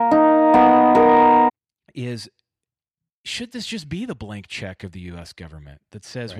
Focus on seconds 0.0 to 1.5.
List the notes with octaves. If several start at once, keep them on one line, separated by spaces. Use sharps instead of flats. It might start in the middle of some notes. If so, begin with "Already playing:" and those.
Already playing: A#3 A#4
D#4
B3
A#4